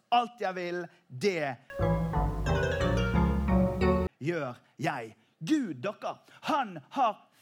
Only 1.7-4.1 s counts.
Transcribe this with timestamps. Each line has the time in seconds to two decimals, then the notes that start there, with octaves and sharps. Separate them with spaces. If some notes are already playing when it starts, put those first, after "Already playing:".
Already playing: C#5
1.79 A#1 G#2 E3
2.13 G#1 G2 D3
2.46 E2 C3 D#3 C5
2.55 B4
2.63 C5
2.71 C#5
2.80 A#1 A#2 F#3 D5
2.97 A#4
3.14 C#2 C#3 F3
3.48 B1 A#2 F#3
3.81 D#2 D3 F#3 F#4